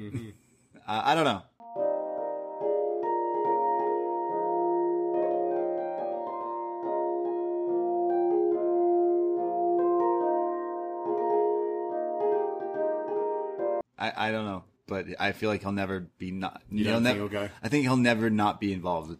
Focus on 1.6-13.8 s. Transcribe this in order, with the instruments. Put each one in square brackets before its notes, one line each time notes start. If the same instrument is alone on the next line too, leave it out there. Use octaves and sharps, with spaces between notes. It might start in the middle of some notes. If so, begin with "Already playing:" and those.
Already playing: [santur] A#3
G3 C4 D#4
A#4
G3 C#4 F4 G#4
A#4
G#4
A#3 C#4 F4 A#4
G#4
A#4
F3 G#3 D#4
F3 C4 D#4 D#5
C#5
D#5
G5
F5
G5
G3 A#3 D#4 G#5
A#5
C6
A#5
G#3 C#4 F4 A#5
G#5
F3 A#3 F4
G5
G#4
G#3 C4 F4
F3 A#3 F4
C5
A#4
A#3 D#4
A#3 F4 G#4
A#4
G#4
A#3 D#4
G#4
G4
G4
G#3 D#4 G4
G#4
A#4
G3 A#3 F4 C5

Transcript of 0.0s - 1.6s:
Mm-hmm. Uh, I don't know.